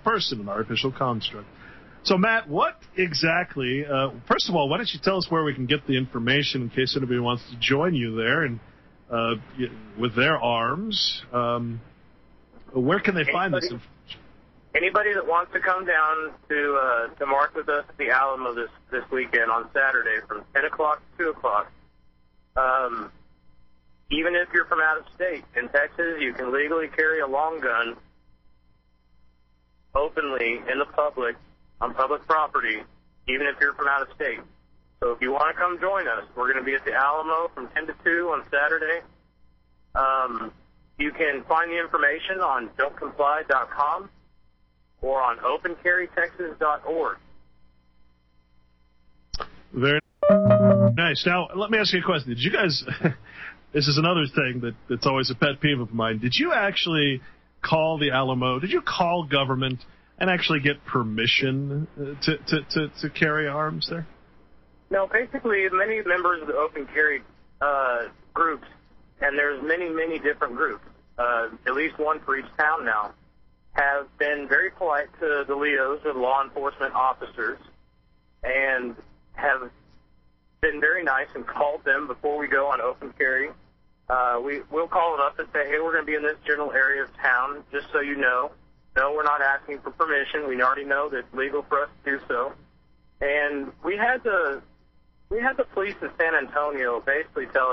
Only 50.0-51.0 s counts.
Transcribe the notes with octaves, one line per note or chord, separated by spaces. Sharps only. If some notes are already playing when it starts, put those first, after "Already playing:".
D5
G3 D#5
A#2 D#5
G3
D5
A#2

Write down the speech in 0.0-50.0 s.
person, an artificial construct. So, Matt, what exactly? Uh, first of all, why don't you tell us where we can get the information in case anybody wants to join you there and uh, with their arms? Um, where can they find this? Anybody- Anybody that wants to come down to uh, to march with us at the Alamo this this weekend on Saturday from 10 o'clock to 2 o'clock, um, even if you're from out of state in Texas, you can legally carry a long gun openly in the public on public property, even if you're from out of state. So if you want to come join us, we're going to be at the Alamo from 10 to 2 on Saturday. Um, you can find the information on don'tcomply.com or on opencarrytexas.org. Very